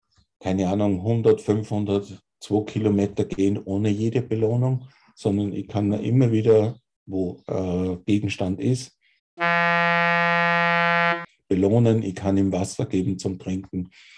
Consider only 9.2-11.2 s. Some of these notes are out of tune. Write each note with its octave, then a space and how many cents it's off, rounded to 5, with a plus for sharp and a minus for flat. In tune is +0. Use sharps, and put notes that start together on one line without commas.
F3 -40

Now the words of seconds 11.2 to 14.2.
belohnen, ich kann ihm Wasser geben zum Trinken